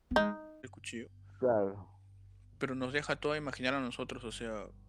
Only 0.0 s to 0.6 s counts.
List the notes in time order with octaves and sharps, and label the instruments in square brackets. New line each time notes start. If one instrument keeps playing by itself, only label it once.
[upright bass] B3
[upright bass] G#3 [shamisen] D#4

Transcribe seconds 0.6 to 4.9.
el cuchillo. Claro. Pero nos deja todo a imaginar a nosotros, o sea,